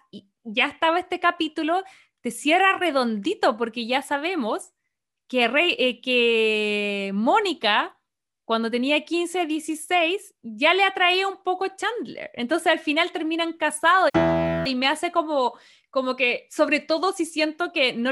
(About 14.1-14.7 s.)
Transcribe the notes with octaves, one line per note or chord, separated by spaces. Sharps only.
E2 E4